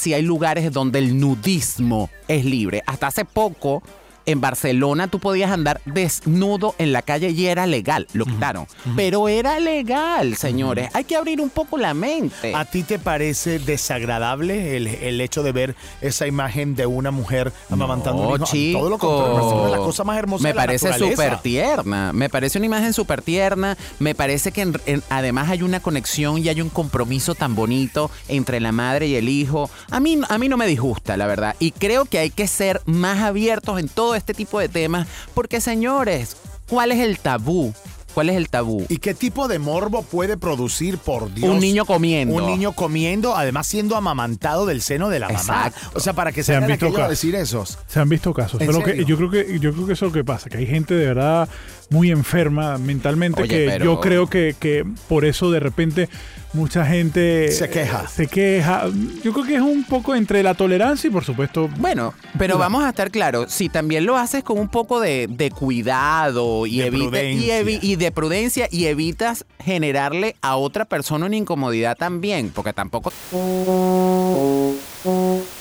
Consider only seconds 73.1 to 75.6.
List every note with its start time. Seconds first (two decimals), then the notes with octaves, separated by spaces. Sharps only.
73.32 F#3
73.67 F#3
74.36 C#3
75.05 F#3